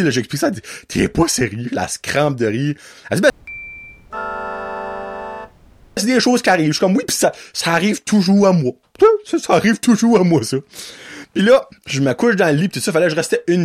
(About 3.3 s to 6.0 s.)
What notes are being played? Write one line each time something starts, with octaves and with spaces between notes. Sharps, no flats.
D7
G3 A3 B3 A5 E6 F6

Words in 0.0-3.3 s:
là, j'explique ça, t'es pas sérieux, la scrampe de rire. Elle dit ben